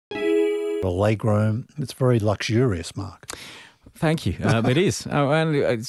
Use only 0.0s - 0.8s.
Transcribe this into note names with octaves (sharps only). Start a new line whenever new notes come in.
E4 G#4